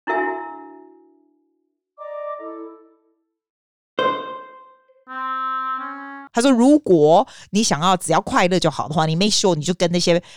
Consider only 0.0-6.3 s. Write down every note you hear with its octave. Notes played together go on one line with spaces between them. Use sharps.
D4 E4 F#4 A#4 E5 G#5
D5 D#5 A#5 D6
E4 A4
C5
C4
C#4